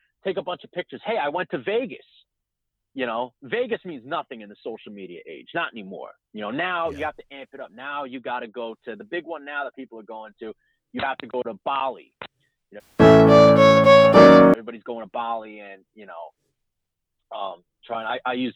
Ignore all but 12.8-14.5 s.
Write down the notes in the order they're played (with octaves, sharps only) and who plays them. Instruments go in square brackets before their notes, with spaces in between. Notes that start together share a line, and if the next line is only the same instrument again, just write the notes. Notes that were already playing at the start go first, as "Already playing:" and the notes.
[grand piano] A2 E3 A3 C#4 [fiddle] E5
[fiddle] D5
C#5
C#5
[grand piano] D#3 F#3 A#3 C#4 [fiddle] D5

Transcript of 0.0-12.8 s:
take a bunch of pictures. Hey, I went to Vegas. You know, Vegas means nothing in the social media age, not anymore. You know, now yeah. you have to amp it up. Now you got to go to the big one. Now that people are going to, you have to go to Bali. You know,